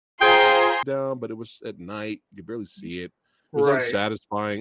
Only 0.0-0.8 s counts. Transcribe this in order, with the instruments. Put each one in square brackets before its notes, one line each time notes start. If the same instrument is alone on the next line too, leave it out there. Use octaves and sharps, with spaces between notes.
[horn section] F4 G#4 [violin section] C5 G#5 A#5 [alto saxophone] G5 [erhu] C6